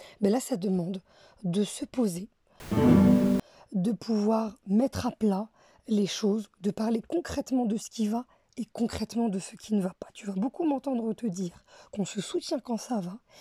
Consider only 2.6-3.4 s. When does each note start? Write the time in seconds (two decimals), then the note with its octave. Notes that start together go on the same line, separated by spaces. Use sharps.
2.71 A2
2.77 D3
2.82 B2
2.88 E3
2.94 G3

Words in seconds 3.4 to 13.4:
de pouvoir mettre à plat les choses, de parler concrètement de ce qui va et concrètement de ce qui ne va pas. Tu vas beaucoup m'entendre te dire qu'on se soutient quand ça va